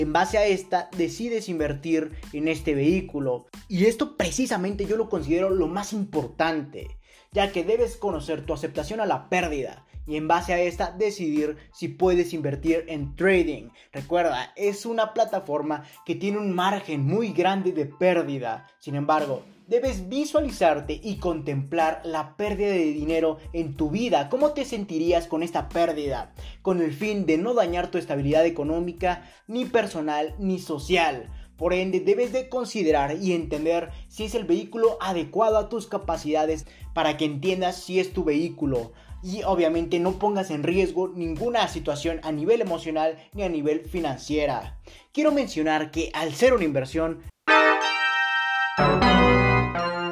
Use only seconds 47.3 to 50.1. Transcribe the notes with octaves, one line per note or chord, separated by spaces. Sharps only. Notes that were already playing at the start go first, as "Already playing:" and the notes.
D#4 G4 A4 B4 D#5 A5
G5 A#5 E6 G6
G1 D3 F#3 E6
B1 G3 B3 B5 C6 D#6
F3 F6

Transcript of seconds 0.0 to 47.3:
en base a esta decides invertir en este vehículo. Y esto precisamente yo lo considero lo más importante, ya que debes conocer tu aceptación a la pérdida y en base a esta decidir si puedes invertir en trading. Recuerda, es una plataforma que tiene un margen muy grande de pérdida. Sin embargo, debes visualizarte y contemplar la pérdida de dinero en tu vida. ¿Cómo te sentirías con esta pérdida? Con el fin de no dañar tu estabilidad económica, ni personal, ni social. Por ende, debes de considerar y entender si es el vehículo adecuado a tus capacidades para que entiendas si es tu vehículo y obviamente no pongas en riesgo ninguna situación a nivel emocional ni a nivel financiera. Quiero mencionar que al ser una inversión,